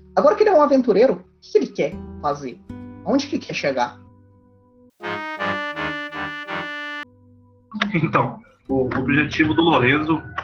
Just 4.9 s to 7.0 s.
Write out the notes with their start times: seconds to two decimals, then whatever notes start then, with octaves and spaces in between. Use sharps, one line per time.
5.02 G#2 F3 G#3 D#4
5.39 G2 F3 G#3 D4
5.74 D#2 D#3 G#3 D4
6.11 D#2 D3 G3 D4
6.47 F2 D#3 G3 D4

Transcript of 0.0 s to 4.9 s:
Agora que ele é um aventureiro, o que ele quer fazer? Onde que quer chegar?